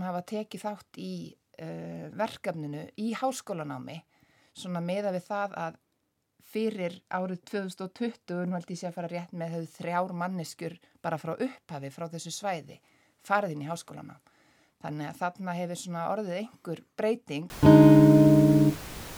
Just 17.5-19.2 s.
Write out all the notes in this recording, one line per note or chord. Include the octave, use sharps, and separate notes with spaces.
D3 F#3 G#3 D#4